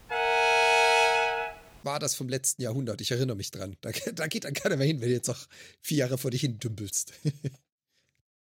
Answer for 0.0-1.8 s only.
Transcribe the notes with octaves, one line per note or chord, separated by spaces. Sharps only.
A#4 E5 F#5 G#5